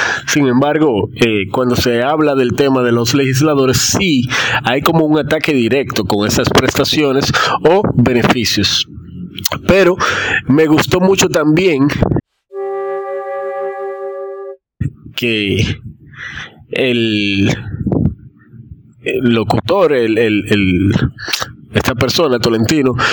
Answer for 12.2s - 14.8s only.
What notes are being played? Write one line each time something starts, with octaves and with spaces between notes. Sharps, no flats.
G4 C#5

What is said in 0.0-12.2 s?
Sin embargo, eh, cuando se habla del tema de los legisladores, sí hay como un ataque directo con esas prestaciones o beneficios. Pero me gustó mucho también